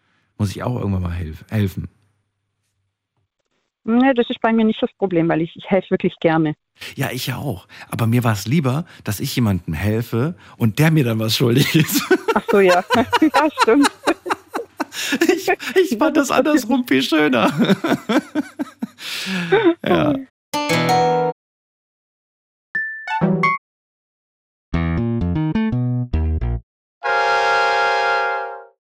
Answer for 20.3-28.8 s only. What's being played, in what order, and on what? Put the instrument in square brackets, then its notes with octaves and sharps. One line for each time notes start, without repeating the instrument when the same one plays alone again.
[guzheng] D4
[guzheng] B2 E3 [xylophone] C#7
[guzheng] A#4 [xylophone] F#5
[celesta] A6
[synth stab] F#5 A5
E3 F#3 G3
[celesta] C#6 C7 C#7
[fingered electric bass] E2
A#2
F2
D#3
A3
B2
D#2
A#1
[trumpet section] G4 A#4 C5 C#5 F5 G#5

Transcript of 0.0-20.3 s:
muss ich auch irgendwann mal helfen. Nee, das ist bei mir nicht das Problem, weil ich, ich helfe wirklich gerne. Ja, ich ja auch. Aber mir war es lieber, dass ich jemandem helfe und der mir dann was schuldig ist. Ach so, ja. ja, stimmt. Ich, ich fand das andersrum viel schöner. ja.